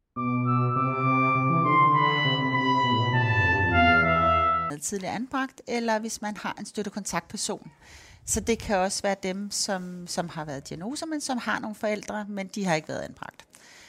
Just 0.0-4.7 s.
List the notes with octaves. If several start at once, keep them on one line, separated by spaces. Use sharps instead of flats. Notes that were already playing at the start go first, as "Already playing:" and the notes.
B2 D6
E6
C3 D6
C3
E3
D3 C6
B5
C3
C3
C3 B5
B2
A2
B2
B2 A5
A2
G2
F2
G2
F2
E2 F5
E5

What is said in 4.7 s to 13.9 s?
eller tidligere anbragt, eller hvis man har en støttekontaktperson. Så det kan også være dem, som, som har været diagnoser, men som har nogle forældre, men de har ikke været anbragt.